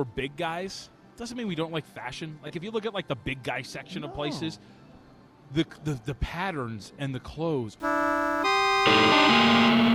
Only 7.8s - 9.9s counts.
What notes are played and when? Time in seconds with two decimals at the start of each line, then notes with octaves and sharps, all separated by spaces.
7.81 D4 E4
8.44 G4 C6 D#6
8.87 A2 D#4 A4
9.12 D4 D#4 A5
9.29 A3 A#3 G#5